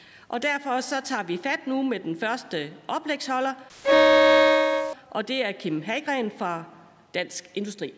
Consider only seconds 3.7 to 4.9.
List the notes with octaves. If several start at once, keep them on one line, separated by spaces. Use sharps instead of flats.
D#4 C#5